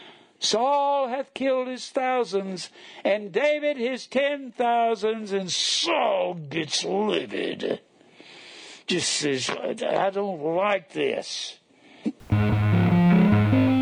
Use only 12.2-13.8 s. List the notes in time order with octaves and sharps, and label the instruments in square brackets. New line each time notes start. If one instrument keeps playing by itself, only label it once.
[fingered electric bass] G#2
G#2
F3
F3
G#3
G#2
C4